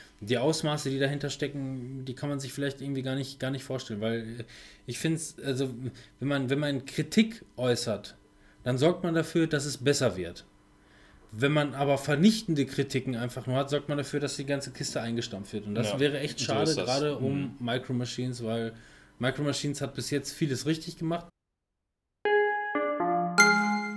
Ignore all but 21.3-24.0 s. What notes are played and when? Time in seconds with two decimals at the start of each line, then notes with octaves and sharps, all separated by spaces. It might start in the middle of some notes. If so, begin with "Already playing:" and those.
22.25 G#4
22.75 D4
23.00 F3
23.38 G#3 F6 C7